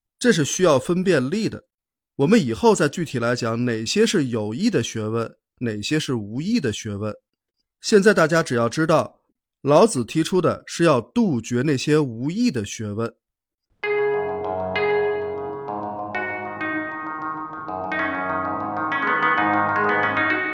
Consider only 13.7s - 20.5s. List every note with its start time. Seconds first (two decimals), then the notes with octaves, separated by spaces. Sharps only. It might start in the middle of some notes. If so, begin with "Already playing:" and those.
13.83 C#3 G#4
13.98 C#3
14.14 F#2
14.29 F#2
14.44 F#2
14.60 C#3
14.75 C#3 G#4
14.90 F#2
15.06 F#2
15.22 C#3
15.38 C#3
15.53 C#3
15.68 G#2
15.83 G#2
15.99 G#2
16.15 G#2 F#4
16.30 G#2
16.45 D#3
16.60 D#3 D#4
16.76 D#3
16.92 D#3
17.07 D#3
17.22 D#3
17.37 D#3
17.53 D#3
17.68 F#2
17.84 F#2
17.92 D#4
17.99 D#3 C#4
18.15 F#2
18.30 D#3
18.45 G#2
18.60 G#2
18.77 D#3
18.92 D#3 C#4
19.02 G#3
19.07 D#3 B3
19.23 D#3 B3
19.38 G#2 D#4
19.54 D#3
19.69 D#3
19.76 G#3
19.84 G#2 B3
19.99 D#3 C#4
20.15 D#3 D#4
20.30 F#4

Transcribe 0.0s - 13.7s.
这是需要分辨力的。我们以后再具体来讲哪些是有意的学问，哪些是无意的学问。现在大家只要知道，老子提出的是要杜绝那些无意的学问。